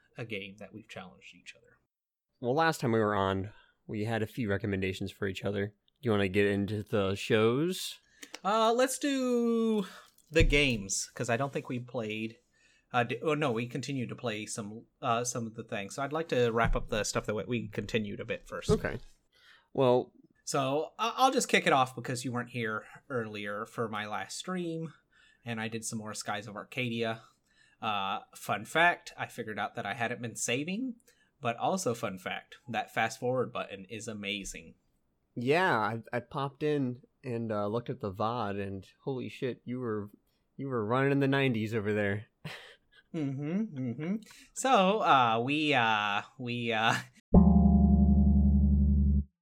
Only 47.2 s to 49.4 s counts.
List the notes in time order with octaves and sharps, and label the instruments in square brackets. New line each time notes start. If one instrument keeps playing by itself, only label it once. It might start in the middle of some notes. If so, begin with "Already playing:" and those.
[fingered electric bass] D2 F3 G3 G#3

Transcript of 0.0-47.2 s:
a game that we've challenged each other. Well, last time we were on, we had a few recommendations for each other. Do you want to get into the shows? Uh, let's do the games because I don't think we played. Uh, d- oh no, we continued to play some uh some of the things. So I'd like to wrap up the stuff that we continued a bit first. Okay. Well, So I'll just kick it off because you weren't here earlier for my last stream, and I did some more Skies of Arcadia. Uh, fun fact: I figured out that I hadn't been saving, but also fun fact: that fast forward button is amazing. yeah, I, I popped in and uh, looked at the VOD, and holy shit, you were you were running in the 90s over there. Mm-hmm. Mm-hmm. So uh, we uh, we uh,